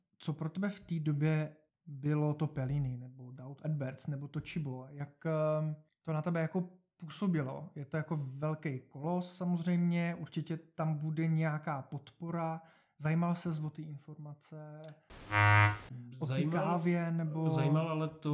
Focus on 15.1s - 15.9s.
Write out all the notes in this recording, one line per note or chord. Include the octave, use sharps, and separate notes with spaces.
G#2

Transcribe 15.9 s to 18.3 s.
o té kávě, nebo zajímal, ale to...